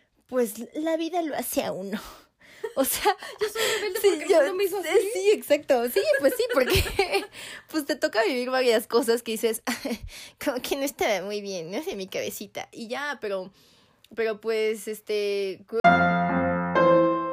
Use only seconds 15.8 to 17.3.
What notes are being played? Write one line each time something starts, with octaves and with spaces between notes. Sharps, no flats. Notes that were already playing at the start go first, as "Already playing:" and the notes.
F2 F5
F2
E3 C5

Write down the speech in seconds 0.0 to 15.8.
pues, la vida lo hace a uno. O sea, yo soy rebelde sí, porque yo- no me hizo así. sí, exacto. Sí, pues sí, porque pues te toca vivir varias cosas que dices, como que no estaba muy bien, no sé, mi cabecita. Y ya, pero, pero pues, este,